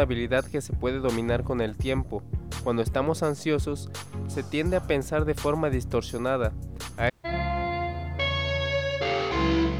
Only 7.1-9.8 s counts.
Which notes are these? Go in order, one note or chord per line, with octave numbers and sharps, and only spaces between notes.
C#2 F3 F4
E2 C#3
C#5 C#6
G4 A4 F5
C#2 F#3 B3 E4 C6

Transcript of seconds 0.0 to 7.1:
habilidad que se puede dominar con el tiempo. Cuando estamos ansiosos, se tiende a pensar de forma distorsionada. A,